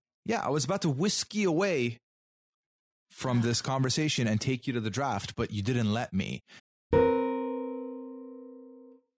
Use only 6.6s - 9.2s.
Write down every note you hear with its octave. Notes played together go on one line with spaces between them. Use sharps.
C4 A#4 B4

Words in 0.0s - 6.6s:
yeah. I was about to whiskey away from this conversation and take you to the draft, but you didn't let me.